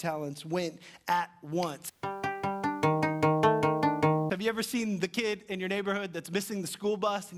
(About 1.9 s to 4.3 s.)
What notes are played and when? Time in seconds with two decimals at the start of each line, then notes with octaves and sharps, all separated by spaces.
2.03 G3
2.24 G4
2.43 G3
2.64 D4
2.83 D#3
3.03 D#4
3.23 D#3
3.43 A3
3.63 D#3
3.83 D4
4.03 D#3